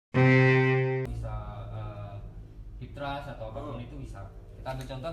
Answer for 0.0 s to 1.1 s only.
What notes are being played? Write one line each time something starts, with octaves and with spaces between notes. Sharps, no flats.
C3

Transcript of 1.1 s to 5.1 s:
bisa eh, hip thrust atau apa pun Hmm. itu bisa. Kita ambil contoh